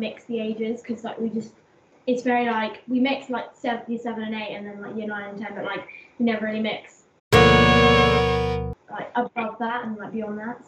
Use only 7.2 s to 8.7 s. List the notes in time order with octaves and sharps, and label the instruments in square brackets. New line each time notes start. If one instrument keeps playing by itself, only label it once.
[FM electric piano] D2 B2 F3 [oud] D3 A#3 [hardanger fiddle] B3 A#4 [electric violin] C#5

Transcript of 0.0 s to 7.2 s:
mix the ages because like we just, it's very like, we mix like seven, year seven and eight and then like year nine and ten, but like we never really mix